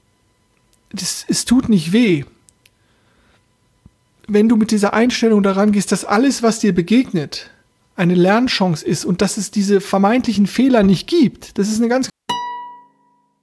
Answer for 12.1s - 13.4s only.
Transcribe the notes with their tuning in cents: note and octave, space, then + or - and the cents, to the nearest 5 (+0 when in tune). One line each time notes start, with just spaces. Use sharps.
B5 -25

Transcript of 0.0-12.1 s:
das, es tut nicht weh. Wenn du mit dieser Einstellung daran gehst, dass alles, was dir begegnet, eine Lernchance ist und dass es diese vermeintlichen Fehler nicht gibt, das ist eine ganz,